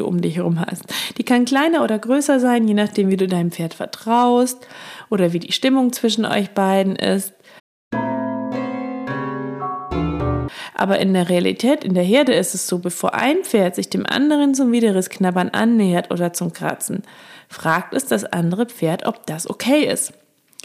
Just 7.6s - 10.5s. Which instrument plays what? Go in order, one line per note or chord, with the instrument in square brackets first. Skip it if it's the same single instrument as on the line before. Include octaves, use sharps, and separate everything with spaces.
[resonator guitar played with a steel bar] A#2 [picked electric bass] A3 C4 [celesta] A#5 B5 G#6
[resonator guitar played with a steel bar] B3 C#4 C5
[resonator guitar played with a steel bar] C#3 G3 [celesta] G#6
[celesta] F#5 C#6 E6
[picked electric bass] D2 E3 [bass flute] D4 [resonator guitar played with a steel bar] F4 A4 [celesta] F#4
[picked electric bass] D#2 B2 [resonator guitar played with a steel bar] D#3 [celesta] G#4 D5 D6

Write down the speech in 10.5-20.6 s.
Aber in der Realität, in der Herde ist es so, bevor ein Pferd sich dem anderen zum Widerrissknabbern annähert oder zum Kratzen, fragt es das andere Pferd, ob das okay ist.